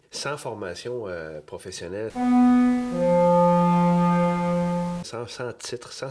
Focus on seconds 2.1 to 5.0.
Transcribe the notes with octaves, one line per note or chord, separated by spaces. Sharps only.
B3
F3